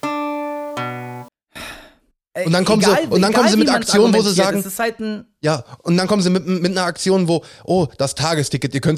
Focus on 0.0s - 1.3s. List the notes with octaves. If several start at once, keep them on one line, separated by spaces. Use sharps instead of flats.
D4
B2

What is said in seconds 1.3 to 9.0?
Und dann kommen sie- und dann kommen sie mit Aktionen, wo sie sagen- halt ein Ja, und dann kommen sie mit, mit einer Aktion, wo, oh, das Tagesticket, ihr könnt